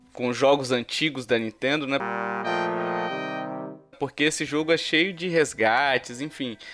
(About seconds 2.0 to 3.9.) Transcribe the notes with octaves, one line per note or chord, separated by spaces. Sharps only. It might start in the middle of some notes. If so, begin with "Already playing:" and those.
Already playing: A#2 G3
A#2 F3 A3 D#5 G5
D#5 G5
C3 D#3 G3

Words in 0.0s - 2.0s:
com jogos antigos da Nintendo, né?